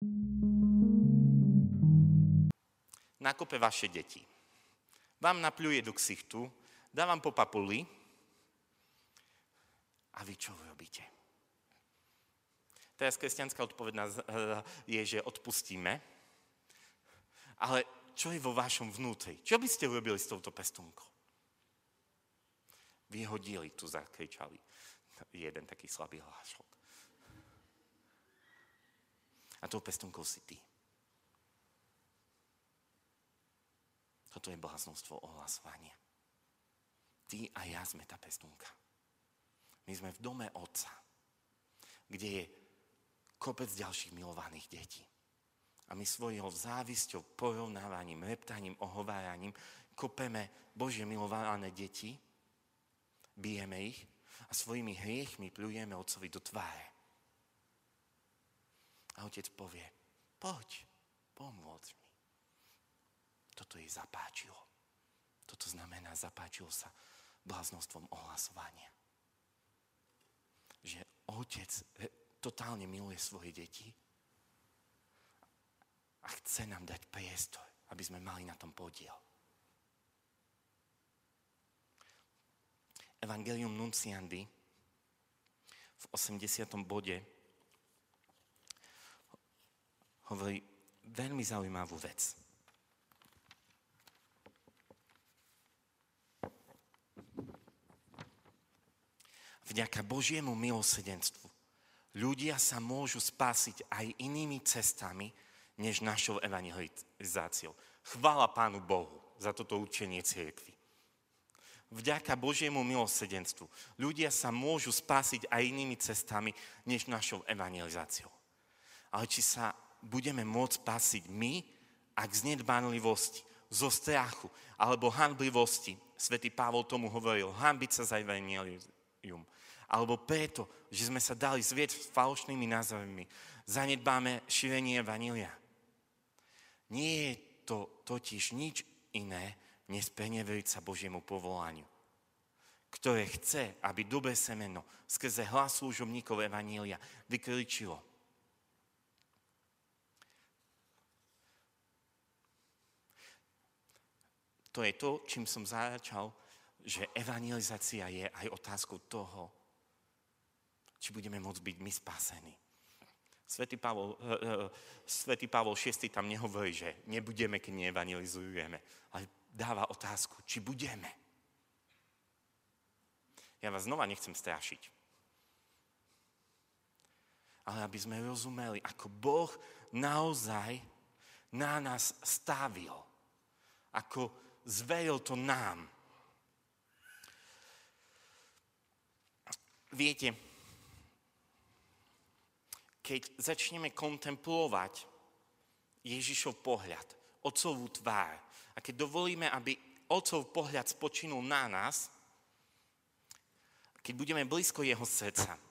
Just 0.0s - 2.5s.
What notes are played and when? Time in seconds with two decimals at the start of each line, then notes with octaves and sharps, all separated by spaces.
0.02 G#3
0.23 C2
0.43 G#3
0.62 G#3
0.82 A#3
1.03 C#3
1.23 C#3
1.42 G3
1.62 G2
1.83 D#3
2.03 G2
2.23 G2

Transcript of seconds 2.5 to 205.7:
nakope vaše deti. Vám napľuje do ksichtu, dá vám po papuli a vy čo robíte? Teraz kresťanská odpoveď eh, je, že odpustíme. Ale čo je vo vašom vnútri? Čo by ste urobili s touto pestunkou? Vyhodili, tu zakričali. Jeden taký slabý hlášok. A tou pestunkou si ty. Toto je bláznostvo ohlasovania. Ty a ja sme tá pestunka. My sme v dome Otca, kde je kopec ďalších milovaných detí. A my svojou závisťou, porovnávaním, reptaním, ohováraním kopeme Božie milované deti, bijeme ich a svojimi hriechmi plujeme Otcovi do tváre. A Otec povie, poď, pomôcť mi. Toto jej zapáčilo. Toto znamená, zapáčilo sa bláznostvom ohlasovania. Že Otec totálne miluje svoje deti a chce nám dať priestor, aby sme mali na tom podiel. Evangelium Nunciandy v 80. bode hovorí veľmi zaujímavú vec. Vďaka Božiemu milosedenstvu ľudia sa môžu spásiť aj inými cestami, než našou evangelizáciou. Chvála Pánu Bohu za toto učenie cirkvi. Vďaka Božiemu milosedenstvu ľudia sa môžu spásiť aj inými cestami, než našou evangelizáciou. Ale či sa budeme môcť spásiť my, ak z nedbanlivosti, zo strachu alebo hanblivosti, svätý Pavol tomu hovoril, hanbiť sa za evangelium, alebo preto, že sme sa dali zvieť s falošnými názormi, zanedbáme šírenie vanília. Nie je to totiž nič iné, než sa Božiemu povolaniu, ktoré chce, aby dobré semeno skrze hlas služobníkov Evanília vykričilo. To je to, čím som začal, že evangelizácia je aj otázkou toho, či budeme môcť byť my spasení. Svetý Pavol, uh, uh, Svetý Pavol VI tam nehovorí, že nebudeme, keď neevangelizujeme, ale dáva otázku, či budeme. Ja vás znova nechcem strašiť. Ale aby sme rozumeli, ako Boh naozaj na nás stavil. Ako zveril to nám. Viete, keď začneme kontemplovať Ježišov pohľad, Otcovú tvár a keď dovolíme, aby Otcov pohľad spočinul na nás, keď budeme blízko Jeho srdca,